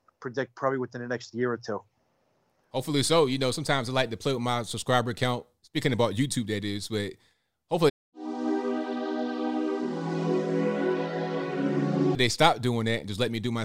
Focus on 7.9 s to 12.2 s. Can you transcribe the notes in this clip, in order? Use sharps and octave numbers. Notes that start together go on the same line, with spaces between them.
B3 D#4 G4
E3 G#3 C#4 F#4 B4
D3 F3 G#3 C#4 F#4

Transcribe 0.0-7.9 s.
predict probably within the next year or two. Hopefully so. You know, sometimes I like to play with my subscriber count. Speaking about YouTube, that is, but hopefully